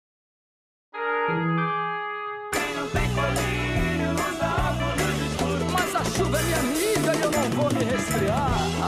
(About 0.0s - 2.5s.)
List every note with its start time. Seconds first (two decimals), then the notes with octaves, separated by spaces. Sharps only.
0.93 D4 G#4 A#4
1.28 E3 G#4
1.58 D6 G6